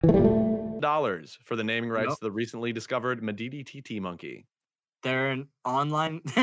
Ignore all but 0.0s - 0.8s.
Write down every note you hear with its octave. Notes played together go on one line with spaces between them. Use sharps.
E3
A3
G3
A#2
A3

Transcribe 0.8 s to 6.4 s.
dollars for the naming rights Yep. to the recently discovered Madidi TT monkey. they're an online